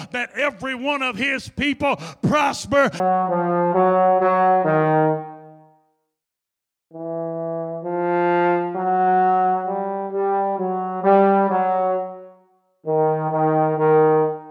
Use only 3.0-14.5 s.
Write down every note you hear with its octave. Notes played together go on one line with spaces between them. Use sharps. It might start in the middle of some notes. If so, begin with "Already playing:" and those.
Already playing: F#3
F3
F#3
F#3
D#3
E3
F3
F#3
G3
G3
F#3
G3
F#3
D#3
D#3
D#3